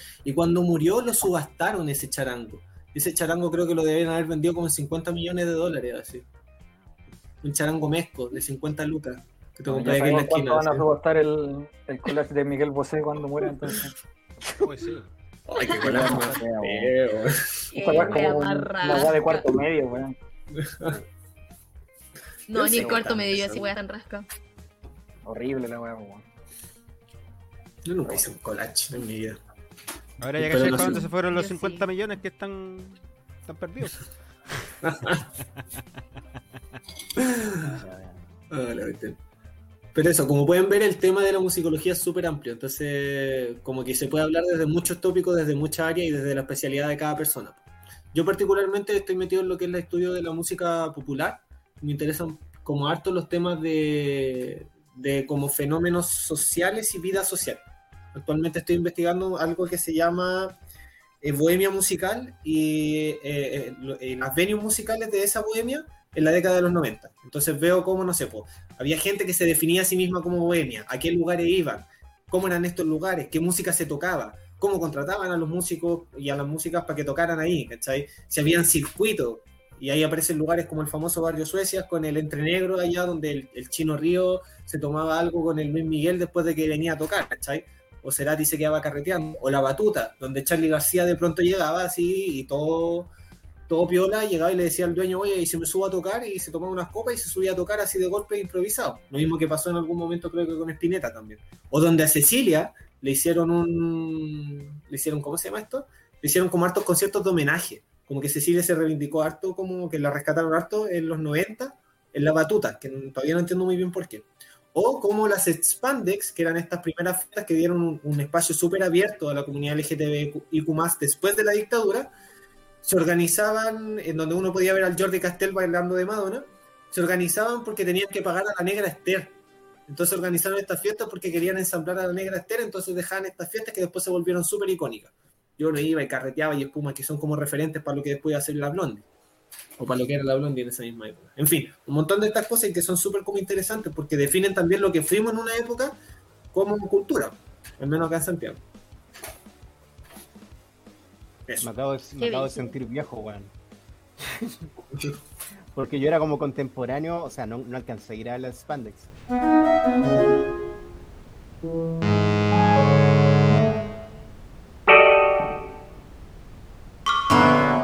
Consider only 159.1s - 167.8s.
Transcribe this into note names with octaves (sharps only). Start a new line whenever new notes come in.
B3 F#5
D#4
E5
B3 C4
C#3 D#5
F4 G#4
E3
G#2
F3 G#5
D3 C#5
A3
F#4 G4 A4 D5 D#5 G5
C#6 D6 F6
A#1 D3 F#3 A#3 B3 B5 C#6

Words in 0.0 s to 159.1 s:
Y cuando murió, lo subastaron ese charango. Ese charango creo que lo deben haber vendido como en 50 millones de dólares, así. Un charango mezco de 50 lucas. Que te Ya compras aquí en la esquina. van a subastar el, el collage de Miguel Bosé cuando muera entonces. Pues sí. Ay, qué coraje más Feo, weá de cuarto medio, weón. No, Yo ni el cuarto medio, eso. así voy a tan rasca. Horrible la weá, weón. Yo nunca hice un collage en mi vida. Ahora ya sé. dónde se fueron los Yo 50 sí. millones que están, están perdidos. Ah. Pero eso, como pueden ver, el tema de la musicología es súper amplio. Entonces, como que se puede hablar desde muchos tópicos, desde muchas áreas y desde la especialidad de cada persona. Yo particularmente estoy metido en lo que es el estudio de la música popular. Me interesan como harto los temas de, de como fenómenos sociales y vida social. Actualmente estoy investigando algo que se llama eh, bohemia musical y eh, eh, las venues musicales de esa bohemia en la década de los 90. Entonces veo cómo, no sé, po, había gente que se definía a sí misma como bohemia, a qué lugares iban, cómo eran estos lugares, qué música se tocaba, cómo contrataban a los músicos y a las músicas para que tocaran ahí, ¿cachai? Si habían circuitos, y ahí aparecen lugares como el famoso barrio Suecia con el Entre Negro allá donde el, el Chino Río se tomaba algo con el Luis Miguel después de que venía a tocar, ¿cachai? O Cerati se quedaba carreteando, o La Batuta, donde Charlie García de pronto llegaba así y todo, todo piola, llegaba y le decía al dueño, oye, y se me subo a tocar, y se tomaba unas copas y se subía a tocar así de golpe improvisado. Lo mismo que pasó en algún momento creo que con Spinetta también. O donde a Cecilia le hicieron un, le hicieron, ¿cómo se llama esto? Le hicieron como hartos conciertos de homenaje. Como que Cecilia se reivindicó harto, como que la rescataron harto en los 90, en la batuta, que todavía no entiendo muy bien por qué. O como las Expandex, que eran estas primeras fiestas que dieron un, un espacio súper abierto a la comunidad LGTBIQ después de la dictadura, se organizaban, en donde uno podía ver al Jordi Castell bailando de Madonna, se organizaban porque tenían que pagar a la negra Esther. Entonces organizaron estas fiestas porque querían ensamblar a la negra Esther, entonces dejaban estas fiestas que después se volvieron súper icónicas. Yo no iba y carreteaba y espuma, que son como referentes para lo que después iba a hacer la Blondie. O para lo que era la Blondie en esa misma época. En fin, un montón de estas cosas que son súper como interesantes porque definen también lo que fuimos en una época como cultura, al menos acá en Santiago. Me acabo de, me Qué acabo de brillo. sentir viejo, weón. Porque yo era como contemporáneo, o sea, no, no alcancé a ir a las Spandex,